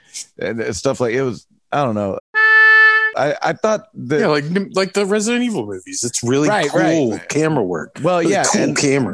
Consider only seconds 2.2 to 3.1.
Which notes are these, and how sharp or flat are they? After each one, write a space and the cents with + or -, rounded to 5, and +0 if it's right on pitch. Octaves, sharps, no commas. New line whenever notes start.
A4 -10